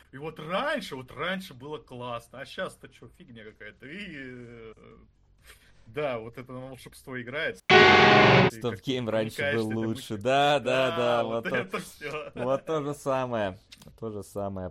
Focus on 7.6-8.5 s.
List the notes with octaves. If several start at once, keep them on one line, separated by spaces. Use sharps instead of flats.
F#3 G#3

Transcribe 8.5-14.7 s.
StopGame раньше был лучше. Да, да, да. Вот, это все. Вот то же самое. То же самое.